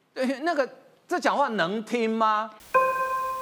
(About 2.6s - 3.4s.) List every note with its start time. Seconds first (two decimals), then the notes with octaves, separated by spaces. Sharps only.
2.74 C5 C6 G6 D#7